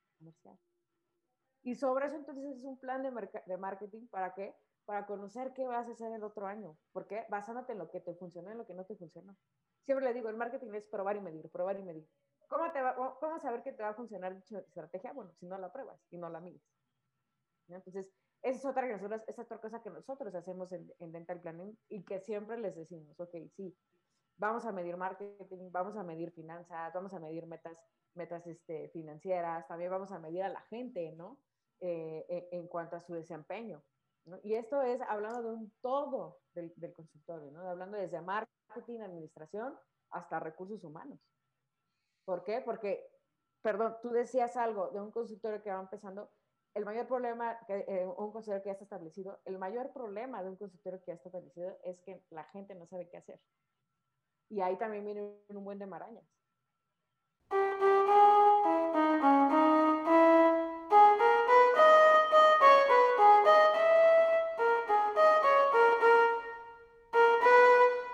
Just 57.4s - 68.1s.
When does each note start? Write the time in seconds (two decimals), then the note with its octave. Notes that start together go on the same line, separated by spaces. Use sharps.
57.52 G4
57.81 G4
58.08 G#4
58.65 E4
58.94 D#4
59.22 C#4
59.50 D#4
60.07 E4
60.91 G#4
61.20 A#4
61.48 B4
61.76 D#5
62.33 D#5
62.62 C#5
62.90 B4
63.18 G#4
63.46 D#5
63.75 E5
64.59 A#4
64.88 G#4
65.17 D#5
65.44 C#5
65.73 A#4
66.01 A#4
67.14 A#4
67.42 B4